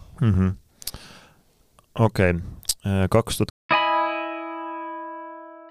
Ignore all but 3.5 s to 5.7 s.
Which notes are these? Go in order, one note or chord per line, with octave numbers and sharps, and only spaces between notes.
E4 D#5 G#5 B5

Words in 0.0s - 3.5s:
mm -hmm.. okei okay., äh, kaks tuhat